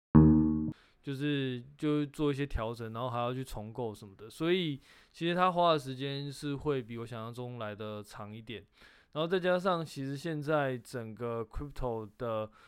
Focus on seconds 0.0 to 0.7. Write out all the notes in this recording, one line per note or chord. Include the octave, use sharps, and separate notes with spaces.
D#2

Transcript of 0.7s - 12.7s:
就是就做一些调整，然后还要去重构什么的。所以其实他花的时间是会比我想象中来的长一点。然后再加上，其实现在整个 crypto 的